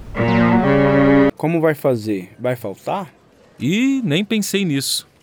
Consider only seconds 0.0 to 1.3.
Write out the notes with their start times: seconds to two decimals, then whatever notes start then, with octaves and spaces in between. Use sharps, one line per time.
0.15 A#2
0.28 F#3
0.41 F3
0.52 F#3
0.64 C#3 G3